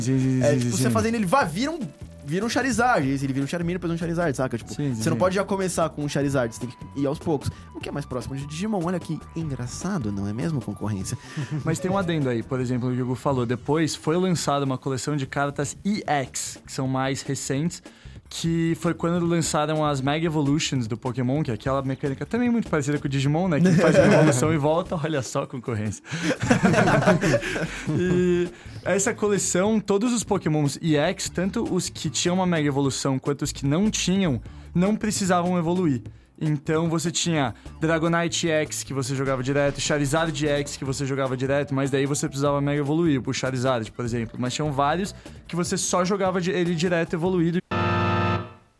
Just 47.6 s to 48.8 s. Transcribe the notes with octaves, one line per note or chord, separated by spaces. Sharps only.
G2 A#2 F3 D#5 A5 E6